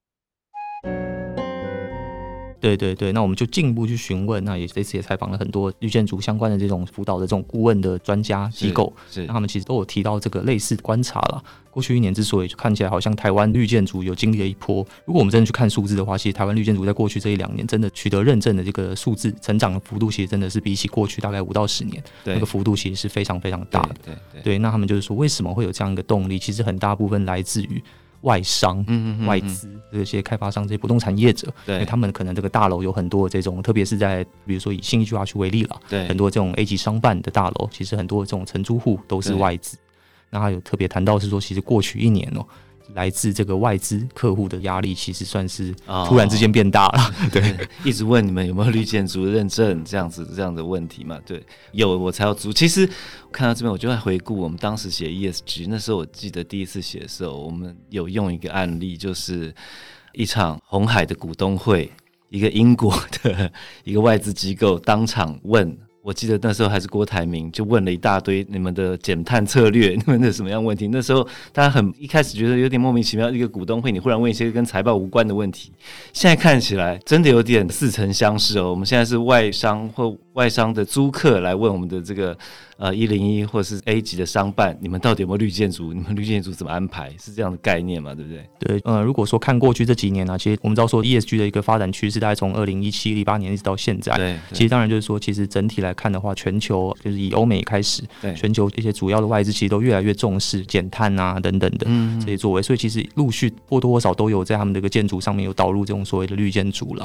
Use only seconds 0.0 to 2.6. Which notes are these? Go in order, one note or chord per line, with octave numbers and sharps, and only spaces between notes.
G#5
B1 F2 B2 F#3 D4 C#5
C4
G2 B4
F1 B2 A#5
F#1